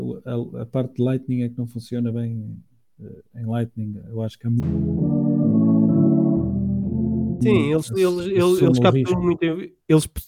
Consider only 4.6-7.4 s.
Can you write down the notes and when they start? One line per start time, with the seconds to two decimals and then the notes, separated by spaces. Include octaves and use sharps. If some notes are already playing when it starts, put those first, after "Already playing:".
Already playing: E2 C#3 E3 G#3
4.96 D3 F#3 A#3 D4
5.42 A2 E3 A3 C#4
5.89 D3 F#3 A3 C#4 E4
6.36 E2 B2 G3
6.82 E2 C3 F3 A3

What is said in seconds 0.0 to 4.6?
a, a, parte de Lightning é que não funciona bem em Lightning. Eu acho que a Moon.